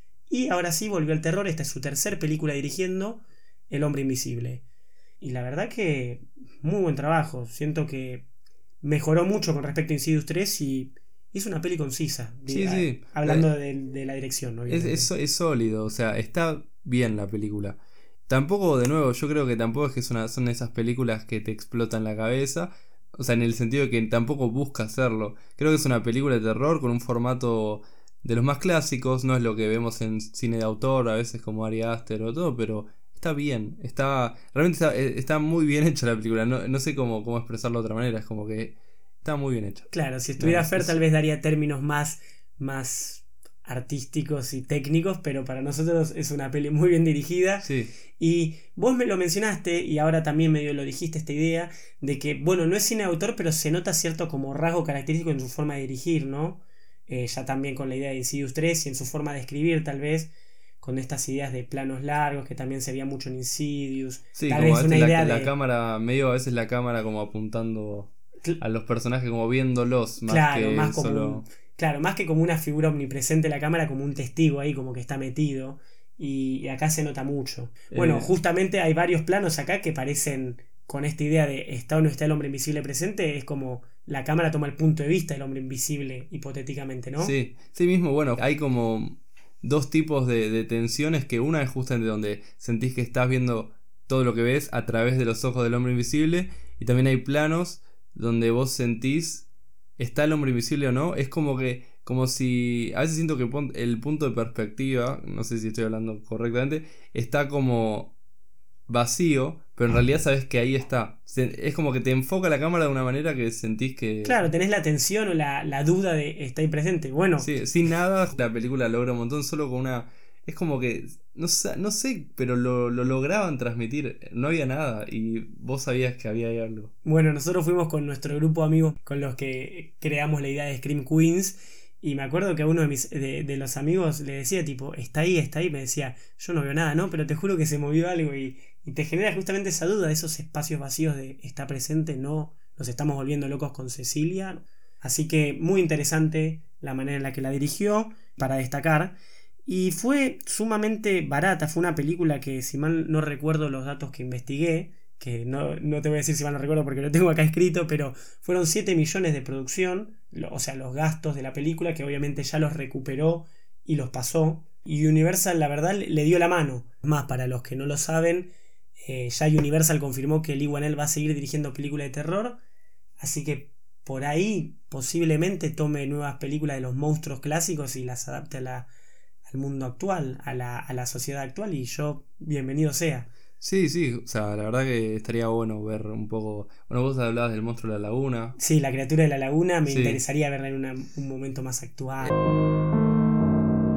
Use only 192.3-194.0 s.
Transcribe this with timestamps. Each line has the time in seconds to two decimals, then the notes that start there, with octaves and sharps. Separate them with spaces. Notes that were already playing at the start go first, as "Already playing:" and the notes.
Already playing: G#1 C5
192.46 D#3
192.93 A3
193.40 F#2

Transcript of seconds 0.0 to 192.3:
Y ahora sí volvió al terror, esta es su tercer película dirigiendo, El hombre invisible. Y la verdad que muy buen trabajo, siento que mejoró mucho con respecto a Insidious 3 y hizo una peli concisa. Sí, sí. Hablando de, la dirección, es, es, sólido, o sea, está bien la película. Tampoco, de nuevo, yo creo que tampoco es que son, son esas películas que te explotan la cabeza. O sea, en el sentido de que tampoco busca hacerlo. Creo que es una película de terror con un formato de los más clásicos. No es lo que vemos en cine de autor, a veces como Ari Aster o todo, pero está bien. Está. Realmente está, eh, muy bien hecha la película. No, sé cómo, cómo expresarlo de otra manera. Es como que está muy bien hecha. Claro, si estuviera Fer, tal vez daría términos más. más artísticos y técnicos, pero para nosotros es una peli muy bien dirigida. Sí. Y vos me lo mencionaste, y ahora también medio lo dijiste esta idea, de que, bueno, no es cine de autor, pero se nota cierto como rasgo característico en su forma de dirigir, ¿no? Eh, ya también con la idea de Insidious 3 y en su forma de escribir, tal vez, con estas ideas de planos largos, que también se veía mucho en Insidious. Sí, tal como vez a una veces idea la, la de- cámara, medio a veces la cámara como apuntando a los personajes, como viéndolos, más Claro, que más como solo. un- claro, más que como una figura omnipresente la cámara, como un testigo ahí, como que está metido. Y, y acá se nota mucho. Bueno, Eh. justamente hay varios planos acá que parecen con esta idea de está o no está el hombre invisible presente, es como la cámara toma el punto de vista del hombre invisible, hipotéticamente, ¿no? Sí, sí mismo, bueno, hay como dos tipos de, de tensiones que una es justamente donde sentís que estás viendo todo lo que ves a través de los ojos del hombre invisible y también hay planos donde vos sentís está el hombre invisible o no, es como que como si a veces siento que el punto de perspectiva, no sé si estoy hablando correctamente, está como vacío, pero en realidad sabes que ahí está. Es como que te enfoca la cámara de una manera que sentís que Claro, tenés la tensión o la, la duda de está ahí presente. Bueno, Sí, sin nada, la película logra un montón, solo con una. Es como que. No, no sé, pero lo, lo lograban transmitir. No había nada y vos sabías que había ahí algo. Bueno, nosotros fuimos con nuestro grupo de amigos con los que creamos la idea de Scream Queens. Y me acuerdo que a uno de, mis, de, de los amigos le decía, tipo, está ahí, está ahí. Me decía, yo no veo nada, ¿no? Pero te juro que se movió algo. Y, y te genera justamente esa duda de esos espacios vacíos de está presente, no. Nos estamos volviendo locos con Cecilia. Así que muy interesante la manera en la que la dirigió, para destacar. Y fue sumamente barata. Fue una película que, si mal no recuerdo los datos que investigué, que no, no te voy a decir si mal no recuerdo porque lo tengo acá escrito, pero fueron 7 millones de producción, o sea, los gastos de la película, que obviamente ya los recuperó y los pasó. Y Universal, la verdad, le- le dio la mano. Más, para los que no lo saben, eh, ya Universal confirmó que Lee Wanell va a seguir dirigiendo películas de terror, así que por ahí posiblemente tome nuevas películas de los monstruos clásicos y las adapte a la, al mundo actual, a la, a la sociedad actual, y yo, bienvenido sea. Sí, sí, o sea, la verdad que estaría bueno ver un poco. Bueno, vos hablabas del monstruo de la laguna. Sí, la criatura de la laguna me Sí. interesaría verla en una- un momento más actual.